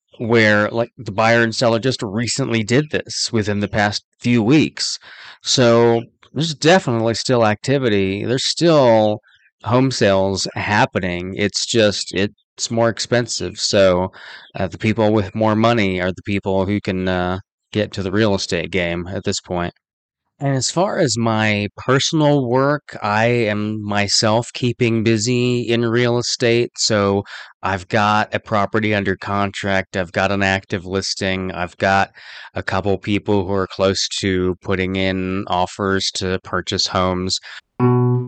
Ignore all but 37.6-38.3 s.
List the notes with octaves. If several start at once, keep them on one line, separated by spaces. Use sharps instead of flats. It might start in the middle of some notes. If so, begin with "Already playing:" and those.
B2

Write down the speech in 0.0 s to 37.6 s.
where like the buyer and seller just recently did this within the past few weeks. So there's definitely still activity. There's still home sales happening. It's just it's more expensive. So uh, the people with more money are the people who can uh, get to the real estate game at this point. And as far as my personal work, I am myself keeping busy in real estate. So I've got a property under contract. I've got an active listing. I've got a couple people who are close to putting in offers to purchase homes.